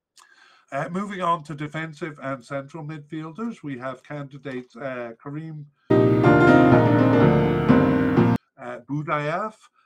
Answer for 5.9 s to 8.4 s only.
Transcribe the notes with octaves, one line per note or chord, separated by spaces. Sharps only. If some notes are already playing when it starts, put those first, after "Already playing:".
Already playing: C2 A#2 F3 D#4 G4
F1 D#2 D#3 D4 F4
F4
C4 D#4
A#1 G#2 D#3 D#4
D4
C4
A#3 D4
D2 D3 F3
G1 G2 D#3 C4
A#2 F3